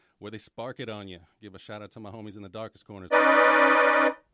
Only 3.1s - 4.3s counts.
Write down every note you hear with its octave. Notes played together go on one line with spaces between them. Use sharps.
C#4 D#4 B4 D5 D#5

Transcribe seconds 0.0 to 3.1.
where they spark it on you. Give a shout out to my homies in the darkest corners.